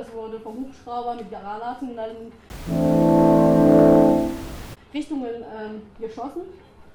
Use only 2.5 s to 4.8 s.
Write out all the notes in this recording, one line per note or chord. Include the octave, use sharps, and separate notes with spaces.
E3 A3 C4 D4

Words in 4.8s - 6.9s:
Richtungen ähm, geschossen.